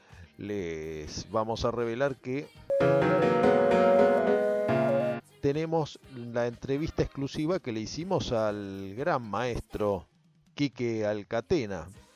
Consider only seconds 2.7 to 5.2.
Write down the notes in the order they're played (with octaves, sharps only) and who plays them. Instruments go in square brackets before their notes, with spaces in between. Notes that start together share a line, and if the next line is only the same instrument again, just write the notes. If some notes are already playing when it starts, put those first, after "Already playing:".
Already playing: [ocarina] C#5
[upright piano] C#3 E3
[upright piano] D#3 F#3 [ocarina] B4
[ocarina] C#5
[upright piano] F#3 A#3 [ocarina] B4
[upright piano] G#3 B3 [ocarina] C#5
[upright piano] F#3 A#3
G#3 B3
[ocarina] E5
[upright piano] G#3 B3 [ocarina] D#5
[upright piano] A#2 C#3 [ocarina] E5
[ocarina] C#5
D#5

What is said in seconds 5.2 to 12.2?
tenemos la entrevista exclusiva que le hicimos al gran maestro Quique Alcatena,